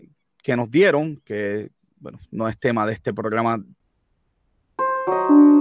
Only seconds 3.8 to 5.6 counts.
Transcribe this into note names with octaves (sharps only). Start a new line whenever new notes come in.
C5
F#3 D#5
D4